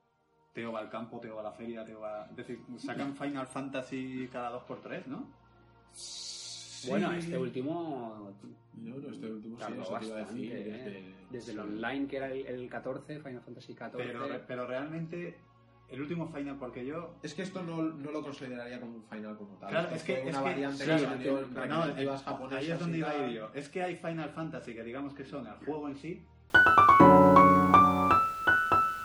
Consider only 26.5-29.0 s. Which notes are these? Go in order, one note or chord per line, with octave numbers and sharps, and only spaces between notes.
F#6
E6
D6
C#6
F#2 D3 F#3 B5
C#6
D6
E6
F#6
E6